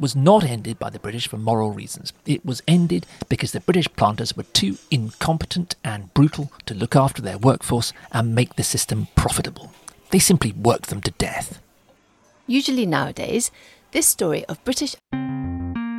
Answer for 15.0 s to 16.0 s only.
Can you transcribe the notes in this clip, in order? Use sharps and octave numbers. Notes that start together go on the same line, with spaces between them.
C#3 C4
C#3
F2
F2
A#3